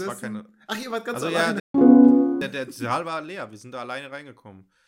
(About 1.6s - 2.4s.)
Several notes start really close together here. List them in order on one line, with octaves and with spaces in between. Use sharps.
C#4 F4 B3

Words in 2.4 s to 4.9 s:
ja, der, der Saal war leer. Wir sind da alleine reingekommen